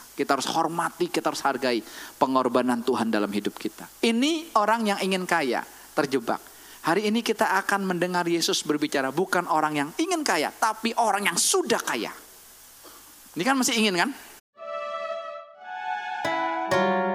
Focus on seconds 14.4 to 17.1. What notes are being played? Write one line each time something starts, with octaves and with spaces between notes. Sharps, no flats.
D5 E5
F#5 G#5 A5
E4
F#3 G3 F4